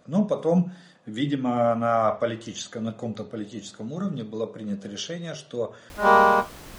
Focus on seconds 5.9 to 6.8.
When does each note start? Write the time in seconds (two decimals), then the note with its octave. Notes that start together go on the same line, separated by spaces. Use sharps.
5.97 G#3
6.01 G3
6.04 A#3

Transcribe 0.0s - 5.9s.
Но потом, видимо, на политическом, на каком-то политическом уровне было принято решение, что